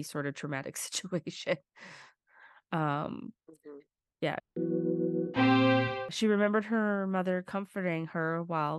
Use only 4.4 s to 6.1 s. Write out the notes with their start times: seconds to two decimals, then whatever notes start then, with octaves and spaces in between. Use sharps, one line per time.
4.56 E3 F#3 B3
5.36 A#2 C4 G4 C5 G5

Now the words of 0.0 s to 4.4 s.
sort of traumatic situation. Um, Mhm. Yeah,